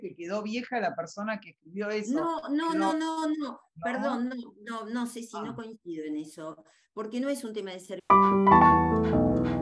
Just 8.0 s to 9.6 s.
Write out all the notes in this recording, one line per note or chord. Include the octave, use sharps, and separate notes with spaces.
G3 B5 D6
G3
B5
E2 A5 C#6
A5 C#6
E2
A3
B1
E2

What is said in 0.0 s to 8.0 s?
que quedó vieja la persona que escribió eso. No, no, no, no, no, perdón, no, no, no sé si no ah. coincido en eso, porque no es un tema de ser